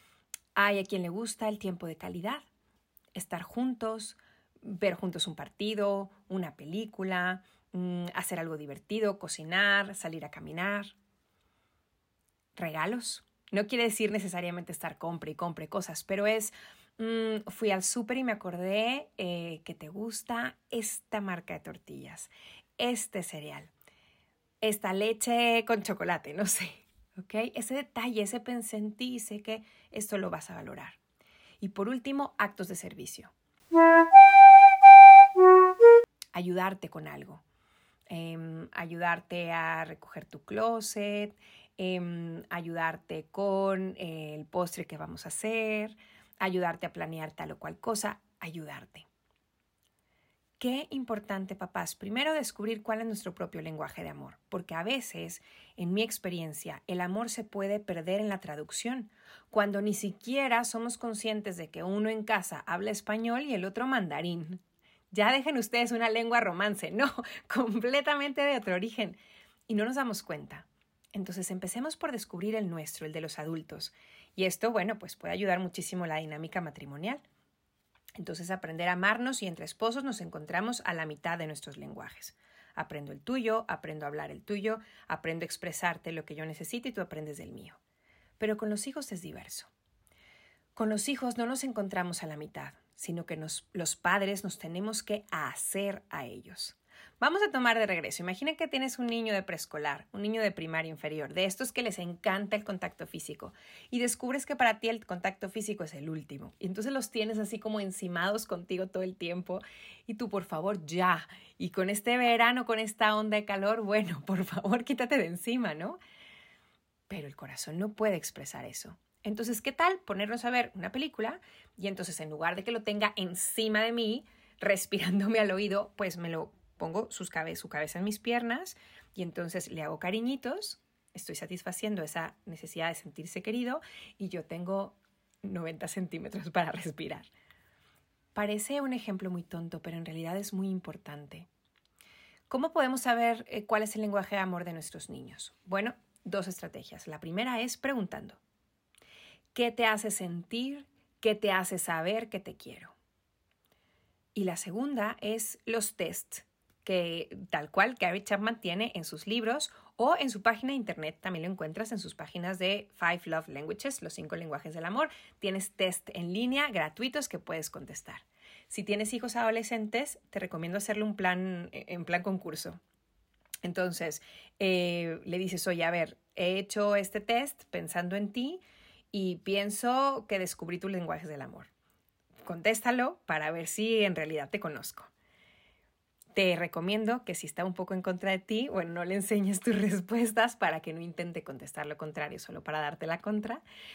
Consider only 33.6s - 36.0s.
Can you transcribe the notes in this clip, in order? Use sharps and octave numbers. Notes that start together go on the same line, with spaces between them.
E4
G5
G5
F#4
A#4